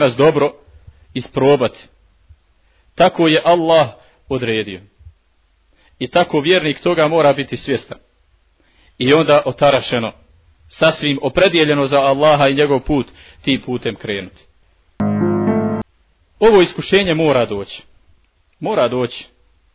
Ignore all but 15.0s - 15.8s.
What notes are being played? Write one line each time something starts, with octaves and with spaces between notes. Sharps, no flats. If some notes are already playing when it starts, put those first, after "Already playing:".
Already playing: G#1 G#2
F3
A3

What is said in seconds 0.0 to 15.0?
nas dobro isprobati. Tako je Allah odredio. I tako vjernik toga mora biti svjestan. I onda otarašeno sasvim opredjeljeno za Allaha i njegov put, ti putem krenuti.